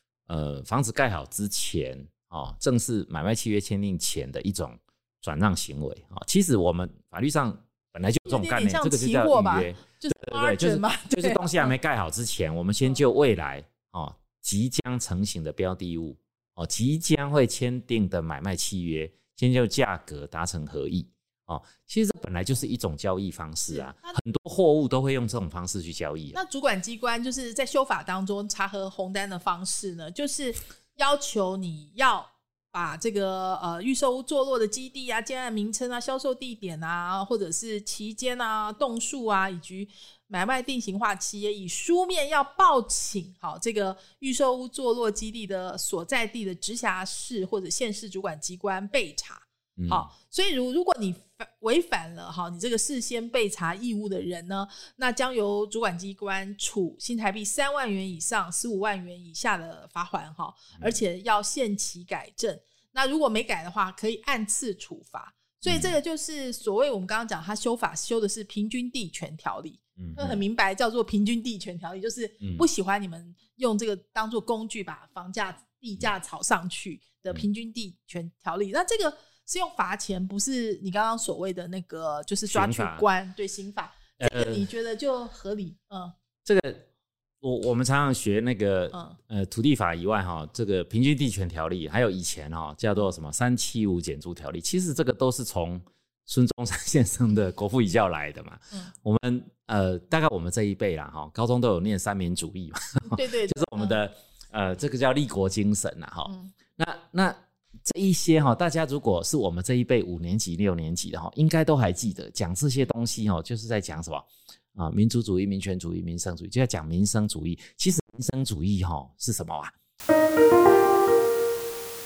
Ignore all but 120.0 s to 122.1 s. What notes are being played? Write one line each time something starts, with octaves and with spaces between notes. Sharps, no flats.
D#4
A#4
F4
G4
A#4